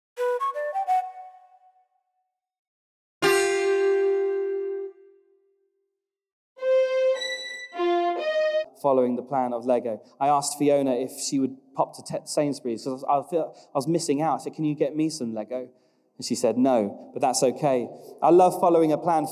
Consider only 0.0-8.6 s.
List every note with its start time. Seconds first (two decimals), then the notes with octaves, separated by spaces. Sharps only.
0.18 B4
0.40 C#6
0.55 D5
0.74 G5
0.87 F#5
3.22 F4 G4
6.60 C5
7.18 B6
7.76 F4
8.20 D#5